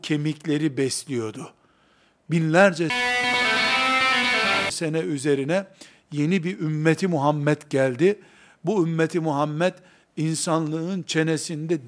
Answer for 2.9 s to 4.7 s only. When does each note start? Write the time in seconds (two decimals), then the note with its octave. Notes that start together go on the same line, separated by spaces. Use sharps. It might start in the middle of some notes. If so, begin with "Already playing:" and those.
Already playing: B3
3.24 B3
3.34 B3
3.45 A3
3.56 B3
3.67 C4
4.01 C4
4.12 B3
4.23 B3
4.34 A3
4.45 G3
4.52 D3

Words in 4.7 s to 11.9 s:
sene üzerine yeni bir ümmeti Muhammed geldi. Bu ümmeti Muhammed insanlığın çenesinde